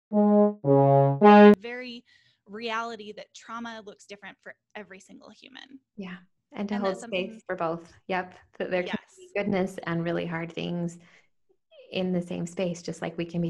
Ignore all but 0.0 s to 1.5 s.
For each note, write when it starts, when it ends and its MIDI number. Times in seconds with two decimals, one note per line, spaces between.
0.13 0.47 56
0.66 1.11 49
1.22 1.49 56